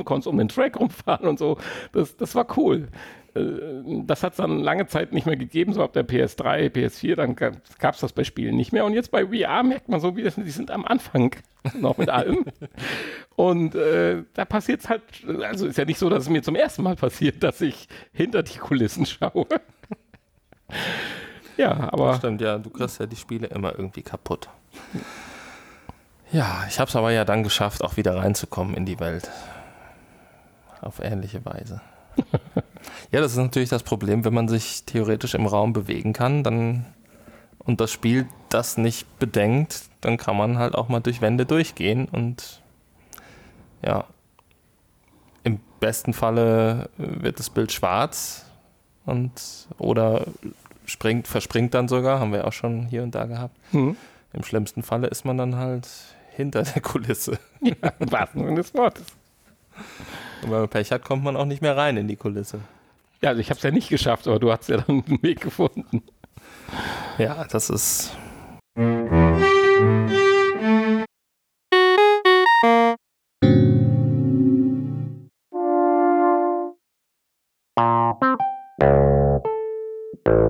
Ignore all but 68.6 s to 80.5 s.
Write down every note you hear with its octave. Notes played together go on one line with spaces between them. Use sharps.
A#2
E2
G4
A2
G4
A3
F#4
G#4
F#4
A#5
A#3
G2 A#2 D3 C4 C#4 F#4
D4 F4
A#2
C4
G5
C#2
A4
A1